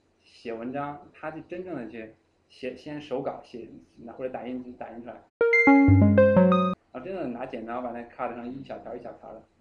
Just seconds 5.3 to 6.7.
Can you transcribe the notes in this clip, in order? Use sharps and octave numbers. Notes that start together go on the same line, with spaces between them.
A#4
C7
C#4
G2
G#3
C5
F#3
D#6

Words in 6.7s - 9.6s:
然后真的拿剪刀把那 cut 成一小条一小条的，